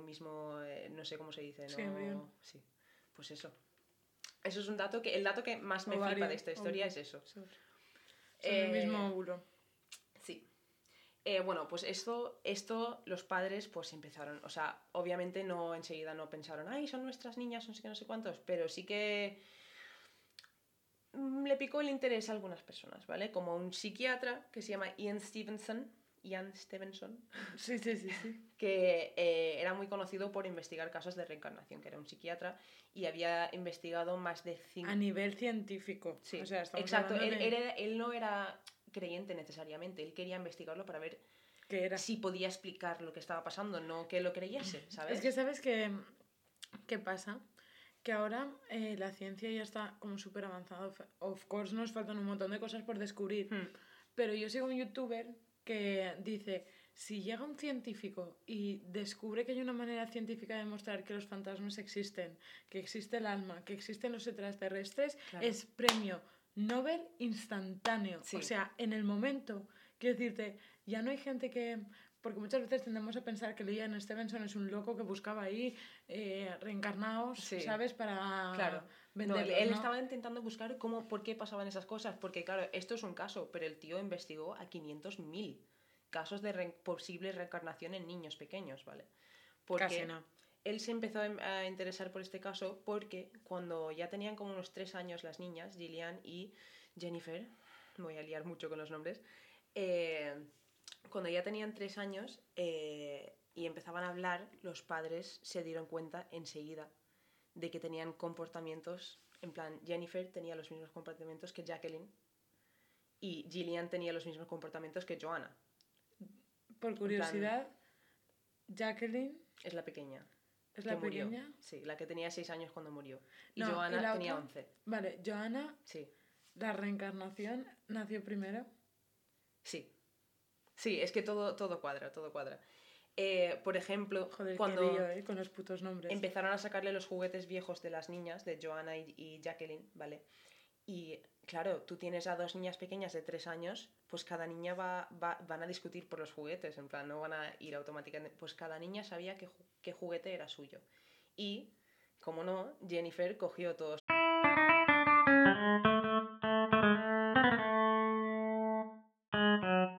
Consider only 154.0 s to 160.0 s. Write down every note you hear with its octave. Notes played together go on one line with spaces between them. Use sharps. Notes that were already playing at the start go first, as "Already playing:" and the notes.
E4
D4
D#4
E4
D4
D4
C#4
G3
G#3
A3
A3
A3
A3
G#3
A3
C4
B3
A#3
A3
G#3
F#3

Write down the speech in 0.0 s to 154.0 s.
mismo, eh, no sé cómo se dice, ¿no? Sí, embrión. Sí, pues eso. Eso es un dato que, el dato que más me Ovario, flipa de esta historia es eso. Son Eh, el mismo óvulo. Sí. Eh, bueno, pues esto, esto los padres pues empezaron, o sea, obviamente no enseguida no pensaron, ay, son nuestras niñas, no sé qué, no sé cuántos, pero sí que le picó el interés a algunas personas, ¿vale? Como un psiquiatra que se llama Ian Stevenson, Ian Stevenson, Sí, sí, sí, sí. que eh, era muy conocido por investigar casos de reencarnación, que era un psiquiatra y había investigado más de cinco... A nivel científico. Sí, o sea, exacto. Él, de- él era- él no era creyente necesariamente, él quería investigarlo para ver era. si podía explicar lo que estaba pasando, no que lo creyese, ¿sabes? Es que sabes que, qué pasa, que ahora eh, la ciencia ya está como súper avanzada. Of- course nos faltan un montón de cosas por descubrir, Hmm. pero yo sigo un youtuber que dice, si llega un científico y descubre que hay una manera científica de demostrar que los fantasmas existen, que existe el alma, que existen los extraterrestres, Claro. es premio Nobel instantáneo. Sí. O sea, en el momento. Quiero decirte, ya no hay gente que... Porque muchas veces tendemos a pensar que Ian Stevenson es un loco que buscaba ahí eh, reencarnados, Sí. ¿sabes? Para Claro. No, él, él ¿no? estaba intentando buscar cómo, por qué pasaban esas cosas, porque claro, esto es un caso, pero el tío investigó a 500.000 casos de re- posible reencarnación en niños pequeños, ¿vale? Porque Casi no. él se empezó a interesar por este caso porque cuando ya tenían como unos tres años las niñas, Gillian y Jennifer, voy a liar mucho con los nombres, eh, cuando ya tenían tres años eh, y empezaban a hablar, los padres se dieron cuenta enseguida de que tenían comportamientos, en plan, Jennifer tenía los mismos comportamientos que Jacqueline y Gillian tenía los mismos comportamientos que Joanna, Por curiosidad, Jacqueline... es la pequeña. ¿Es la murió. pequeña? Sí, la que tenía seis años cuando murió. Y No, Joanna tenía otra- 11. Vale, Joana, Sí, la reencarnación, nació primero. sí. Sí, es que todo, todo cuadra, todo cuadra. Eh, por ejemplo, Joder, cuando lío, ¿eh? Con los putos nombres. empezaron a sacarle los juguetes viejos de las niñas, de Joanna y, y Jacqueline, ¿vale? Y claro, tú tienes a dos niñas pequeñas de tres años, pues cada niña va, va- van a discutir por los juguetes, en plan, no van a ir automáticamente. Pues cada niña sabía qué, qué juguete era suyo. Y, como no, Jennifer cogió todos